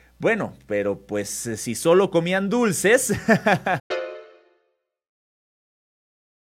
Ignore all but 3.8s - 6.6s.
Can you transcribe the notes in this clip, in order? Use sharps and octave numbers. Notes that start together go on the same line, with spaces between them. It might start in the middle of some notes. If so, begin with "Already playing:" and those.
F4 F#4 A4 C5 D5 D#5